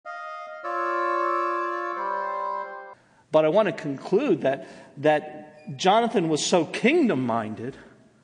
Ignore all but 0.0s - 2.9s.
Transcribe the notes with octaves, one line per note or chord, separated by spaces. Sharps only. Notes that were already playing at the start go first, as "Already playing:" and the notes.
D#5 F5
F4 C#5 D5 E6
G3 C5